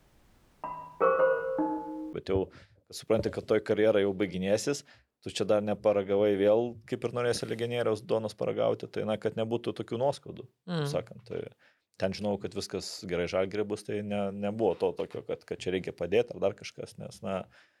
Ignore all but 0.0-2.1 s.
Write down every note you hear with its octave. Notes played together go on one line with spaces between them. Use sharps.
B5
G#4 A#4 C5 C#6
A4 C5 B5
D#4